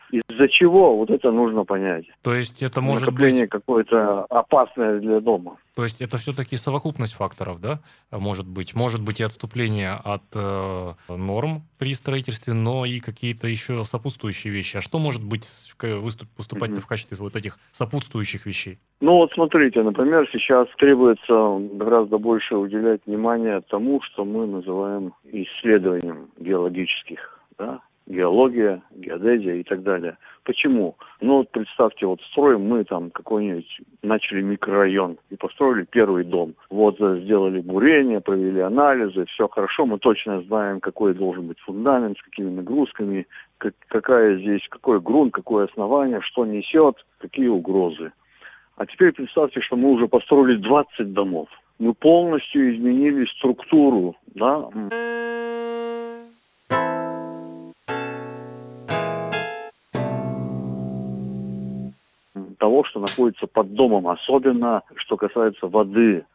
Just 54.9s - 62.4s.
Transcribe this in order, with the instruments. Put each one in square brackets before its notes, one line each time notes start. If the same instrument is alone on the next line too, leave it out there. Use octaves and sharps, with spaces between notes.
[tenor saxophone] A#3
[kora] E3 C4 E4 A4
[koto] B2 C#4 A4 A5
A#2 E3 G#3
A4 F5 G#5
[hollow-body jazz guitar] C2 B2 A3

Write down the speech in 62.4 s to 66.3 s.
того, что находится под домом, особенно что касается воды.